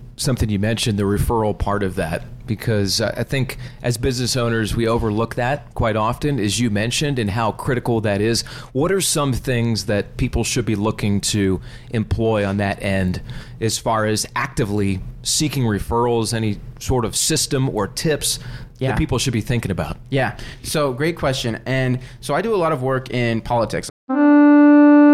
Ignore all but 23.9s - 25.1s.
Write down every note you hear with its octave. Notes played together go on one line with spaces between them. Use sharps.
C4
D4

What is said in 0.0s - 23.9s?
something you mentioned, the referral part of that, because I think as business owners, we overlook that quite often, as you mentioned, and how critical that is. What are some things that people should be looking to employ on that end as far as actively seeking referrals, any sort of system or tips yeah. that people should be thinking about? Yeah. So great question. And so I do a lot of work in politics.